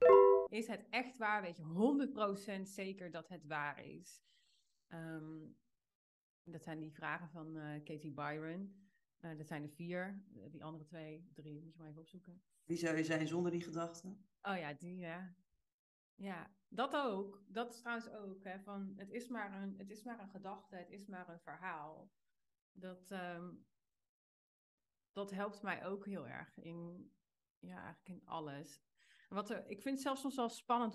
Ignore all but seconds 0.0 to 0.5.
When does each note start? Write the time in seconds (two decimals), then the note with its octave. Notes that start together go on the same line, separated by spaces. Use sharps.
0.02 B4
0.05 E5
0.09 G4
0.13 B5